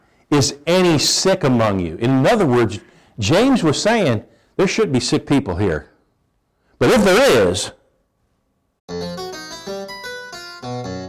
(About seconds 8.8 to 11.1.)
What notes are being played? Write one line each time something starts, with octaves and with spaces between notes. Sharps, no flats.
F2
F3
F#4
D#4
E4
G3
B5
B4
F4
B2
F#2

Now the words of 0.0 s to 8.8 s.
Is any sick among you? In other words, James was saying there should be sick people here. But if there is,